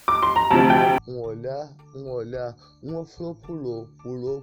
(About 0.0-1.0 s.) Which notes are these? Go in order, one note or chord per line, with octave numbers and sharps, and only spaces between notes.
D6
C6
A#5
D2 C3 F3 A5
G5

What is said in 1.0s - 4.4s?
um olhar, um olhar, uma flor pulou, pulou,